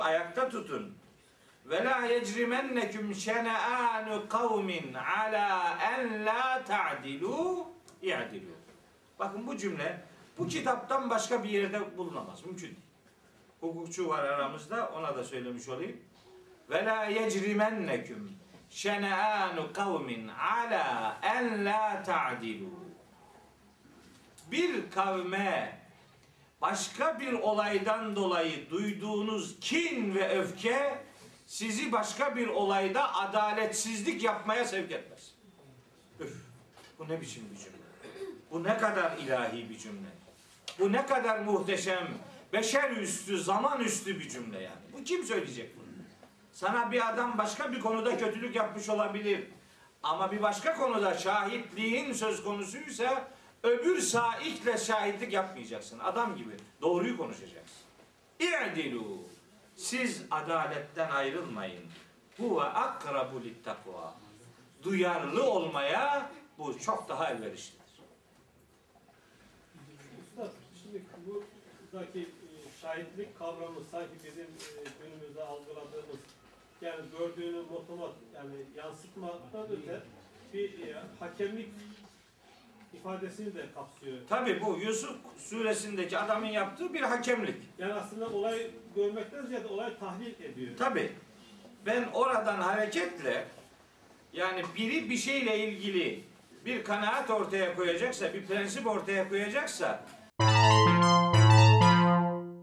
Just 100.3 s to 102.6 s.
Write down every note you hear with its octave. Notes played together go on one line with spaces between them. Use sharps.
A2 B5
A5
A#5
B5
C6
F3
C6
A2 B5
A5
A#5
F3 B5